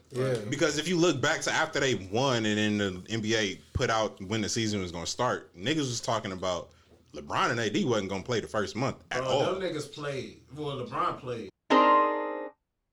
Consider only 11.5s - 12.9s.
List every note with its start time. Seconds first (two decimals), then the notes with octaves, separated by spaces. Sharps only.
11.70 C4 D4 D#4 G#4 A#4 C5